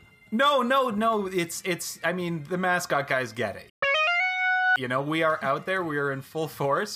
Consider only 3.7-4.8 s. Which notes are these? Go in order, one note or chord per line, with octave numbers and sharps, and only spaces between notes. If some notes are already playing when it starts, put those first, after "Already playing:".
C#5
D#5
F5
F#5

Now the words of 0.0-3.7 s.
No, no, no. It's it's. I mean, the mascot guys get it.